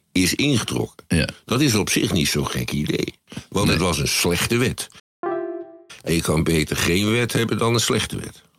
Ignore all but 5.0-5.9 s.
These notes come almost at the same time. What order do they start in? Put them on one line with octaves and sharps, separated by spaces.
F4 G4 E4 E5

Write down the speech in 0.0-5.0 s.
is ingetrokken. Ja. Dat is op zich niet zo'n gek idee. Want Nee. het was een slechte wet.